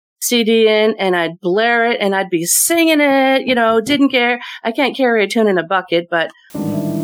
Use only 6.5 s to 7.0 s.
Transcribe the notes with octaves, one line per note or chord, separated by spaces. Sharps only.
A1 G#2 D#3 G3 D4
E4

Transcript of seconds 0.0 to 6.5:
CD in and I'd blare it and I'd be singing it, you know, didn't care. I can't carry a tune in a bucket, but